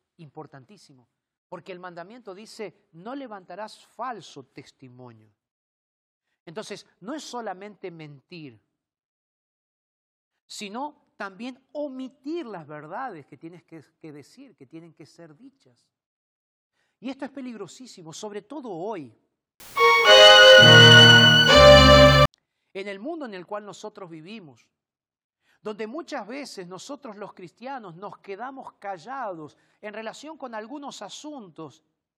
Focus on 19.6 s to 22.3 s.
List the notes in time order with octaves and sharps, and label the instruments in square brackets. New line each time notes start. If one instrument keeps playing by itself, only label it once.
[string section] A#4 [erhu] C#6
[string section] G#4 C5 D#5 [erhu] F#6
[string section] A#2 D#3
C#2 C4 D5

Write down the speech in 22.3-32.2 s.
en el mundo en el cual nosotros vivimos, donde muchas veces nosotros los cristianos nos quedamos callados en relación con algunos asuntos